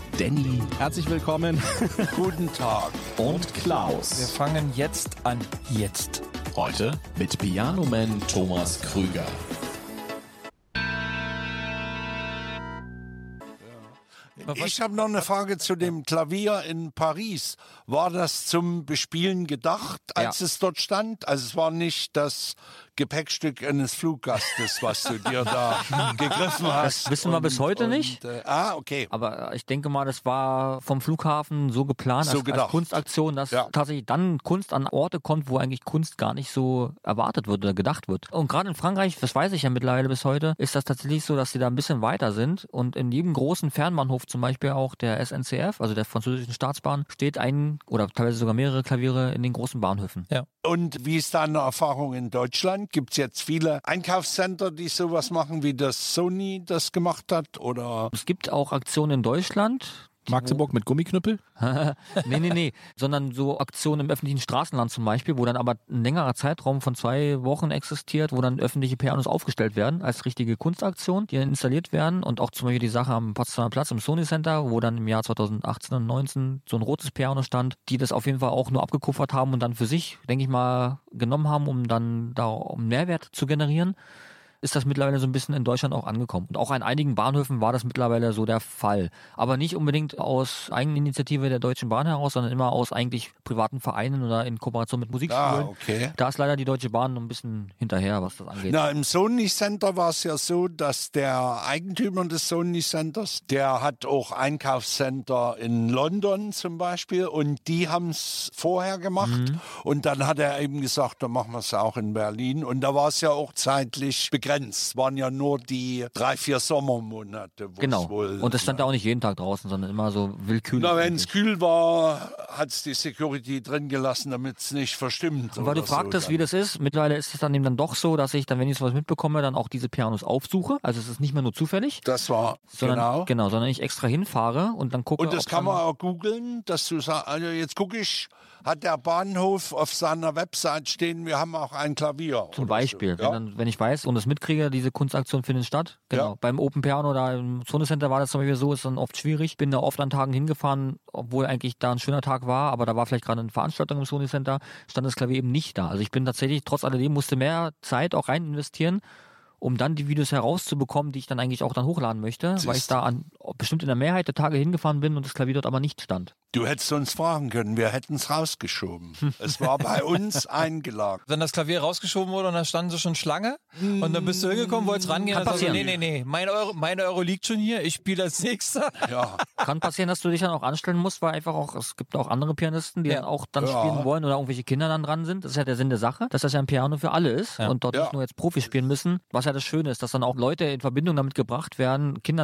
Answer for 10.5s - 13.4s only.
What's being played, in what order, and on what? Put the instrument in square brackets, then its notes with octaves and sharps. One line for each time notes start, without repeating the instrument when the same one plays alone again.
[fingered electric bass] B1 [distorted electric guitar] A3 [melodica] E4 A#4 B5 [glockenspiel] G6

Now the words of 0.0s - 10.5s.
Danny, herzlich willkommen Guten Tag. und Wir Klaus. fangen jetzt an. Jetzt. Heute mit Pianoman Thomas Krüger.